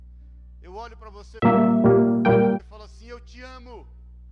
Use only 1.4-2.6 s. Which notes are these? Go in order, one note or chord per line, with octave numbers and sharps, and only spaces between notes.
A#2 G3 A#3 E5
A#2 G3 A#3
A#2 G3 A#3 G5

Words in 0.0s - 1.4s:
eu olho para você